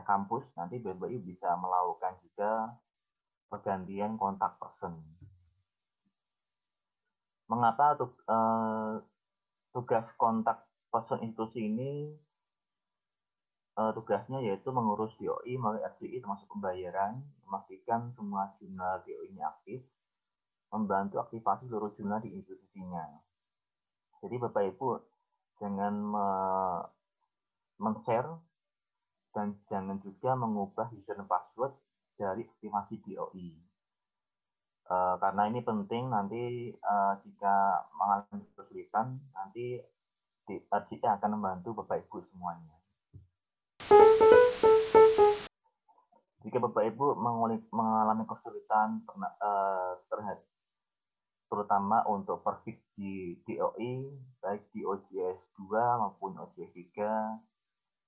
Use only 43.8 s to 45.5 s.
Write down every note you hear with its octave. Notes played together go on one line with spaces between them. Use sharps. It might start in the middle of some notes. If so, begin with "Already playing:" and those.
G#4
A4
A4
B4
A4
A4
G#4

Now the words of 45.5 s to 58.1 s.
Jika Bapak Ibu mengalami kesulitan uh, terhadap terutama untuk perfik di DOI, baik di OJS 2 maupun OJS 3,